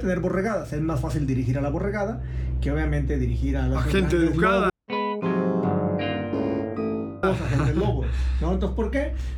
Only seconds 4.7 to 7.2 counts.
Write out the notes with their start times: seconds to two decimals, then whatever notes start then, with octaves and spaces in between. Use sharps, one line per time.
4.90 G#3 B3 B4
5.22 G#2 C3 F3 F#3 B4
5.63 G1 D4
5.99 D#1 A#3 F4
6.32 C#2 A2
6.76 A1 A3 D#6 B6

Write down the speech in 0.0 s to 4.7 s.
tener borregadas, es más fácil dirigir a la borregada que obviamente dirigir a los A gente educada.